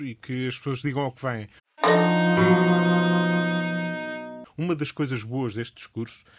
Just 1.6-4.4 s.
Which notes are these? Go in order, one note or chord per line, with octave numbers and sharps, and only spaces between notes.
D3 F3 D#4 F#4 D#5
B2 F#3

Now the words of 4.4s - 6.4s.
Uma das coisas boas deste discurso,